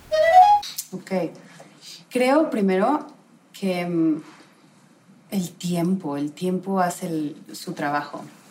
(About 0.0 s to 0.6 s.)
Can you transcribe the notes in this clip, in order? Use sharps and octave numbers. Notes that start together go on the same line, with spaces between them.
D#5
E5
F#5
G#5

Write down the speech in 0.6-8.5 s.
Ok. Creo primero que mm, el tiempo, el tiempo hace el- su trabajo,